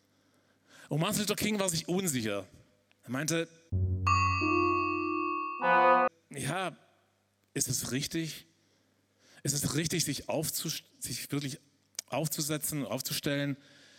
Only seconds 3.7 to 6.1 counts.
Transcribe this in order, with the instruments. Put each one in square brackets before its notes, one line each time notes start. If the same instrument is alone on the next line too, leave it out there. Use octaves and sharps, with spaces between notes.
[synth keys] F#2
[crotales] C#6 D6
[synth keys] D#4 F4
[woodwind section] F3 B3 [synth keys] G#5 A#5
[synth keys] C5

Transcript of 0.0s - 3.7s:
Und Martin Luther King war sich unsicher. Er meinte,